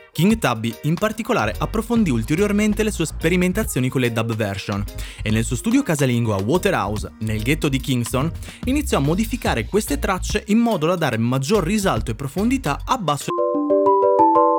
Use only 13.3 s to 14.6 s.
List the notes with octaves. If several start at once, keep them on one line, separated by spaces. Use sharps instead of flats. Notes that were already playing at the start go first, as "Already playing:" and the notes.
Already playing: F4 C6
B4 D5
D4
G4 D5
G4 B5
B4 D5
E4 A5
B4 D5 C6